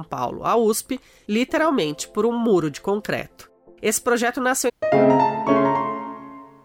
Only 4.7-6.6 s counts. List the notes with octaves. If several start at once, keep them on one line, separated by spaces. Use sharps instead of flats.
D#5
C#3 A3 C4 F5
A#5
A5
C#3 A3 C#4 C#6
C6
A#5
C6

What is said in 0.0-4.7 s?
Paulo, a USP, literalmente por um muro de concreto. Esse projeto nasceu